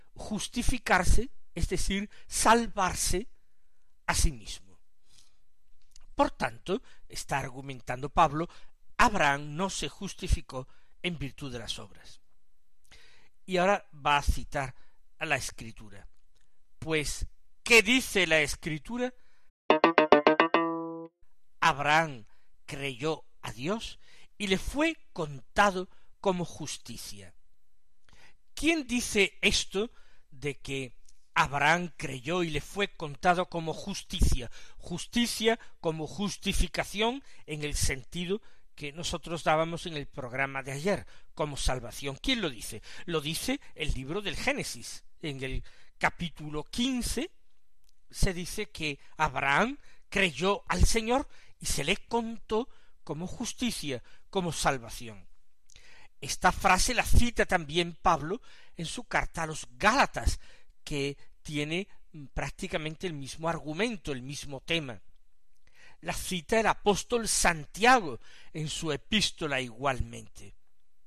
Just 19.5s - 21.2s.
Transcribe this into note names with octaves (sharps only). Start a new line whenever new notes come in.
D#3
E3
D#3
D3
D#3
E3
E3